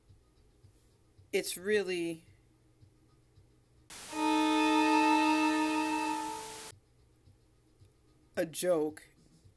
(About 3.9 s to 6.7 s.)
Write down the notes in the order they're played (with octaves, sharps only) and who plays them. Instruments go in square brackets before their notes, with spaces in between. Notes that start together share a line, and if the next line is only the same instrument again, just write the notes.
[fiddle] D#4 A4